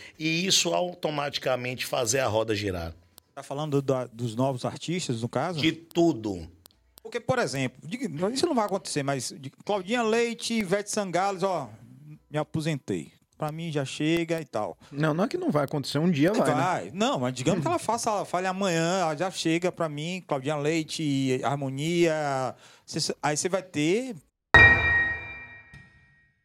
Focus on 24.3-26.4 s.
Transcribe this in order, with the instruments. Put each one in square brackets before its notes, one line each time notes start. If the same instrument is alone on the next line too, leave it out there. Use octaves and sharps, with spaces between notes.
[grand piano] A#6 D7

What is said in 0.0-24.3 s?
E isso automaticamente fazer a roda girar. Está falando do, dos novos artistas, no caso? De tudo. Porque, por exemplo, isso não vai acontecer, mas Claudinha Leite, Ivete Sangales, ó, me aposentei para mim já chega e tal. Não, não é que não vai acontecer, um dia vai. Vai. Né? Não, mas digamos que ela faça, ela fale amanhã, já chega para mim, Claudinha Leite, Harmonia. Aí você vai ter